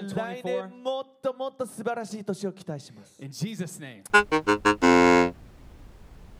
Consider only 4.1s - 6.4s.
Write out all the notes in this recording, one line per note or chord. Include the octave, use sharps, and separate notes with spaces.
G#3
D#3
G#2
G#2
F2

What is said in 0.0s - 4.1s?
来2024. 年もっともっと素晴らしい年を期待します In Jesus' name.